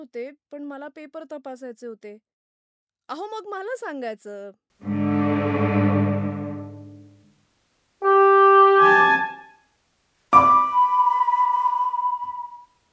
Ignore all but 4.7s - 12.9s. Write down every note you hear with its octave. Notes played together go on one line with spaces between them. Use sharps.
G#2 D3
G4
G#5 A5
B5 D6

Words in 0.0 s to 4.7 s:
होते पण मला पेपर तपासायचे होते. अहो मग मला सांगायचं